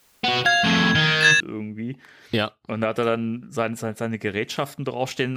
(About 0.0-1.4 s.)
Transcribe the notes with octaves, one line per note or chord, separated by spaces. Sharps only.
B3 F#4
F5 G#6
F2 A2
D#3
G#6 A6 E7